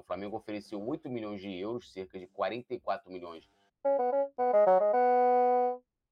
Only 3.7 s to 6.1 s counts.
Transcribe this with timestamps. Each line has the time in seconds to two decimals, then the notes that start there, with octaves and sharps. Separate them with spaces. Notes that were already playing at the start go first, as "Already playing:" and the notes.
3.85 C#4
3.99 B3
4.12 C#4
4.39 B3
4.53 G#3
4.66 F#3
4.80 G#3
4.93 B3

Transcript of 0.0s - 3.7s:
O Flamengo ofereceu 8 milhões de euros, cerca de 44 milhões